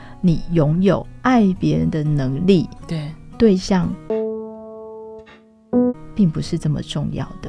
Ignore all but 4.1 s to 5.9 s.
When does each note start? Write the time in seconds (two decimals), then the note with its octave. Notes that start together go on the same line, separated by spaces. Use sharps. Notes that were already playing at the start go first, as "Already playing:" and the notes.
Already playing: A3
5.73 B3